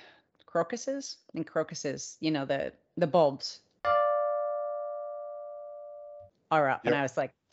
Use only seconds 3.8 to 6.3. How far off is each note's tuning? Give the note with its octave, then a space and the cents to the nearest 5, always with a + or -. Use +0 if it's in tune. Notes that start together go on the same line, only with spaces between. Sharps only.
D5 +0 F5 +0